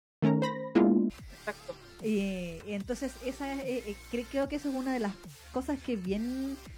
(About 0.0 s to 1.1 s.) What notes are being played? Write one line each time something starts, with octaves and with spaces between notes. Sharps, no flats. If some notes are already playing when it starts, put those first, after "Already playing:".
D#3 A3 C#4 A#4 A#5
C5 B5 A#6
G#3 A#3 B3 D4 E4 F4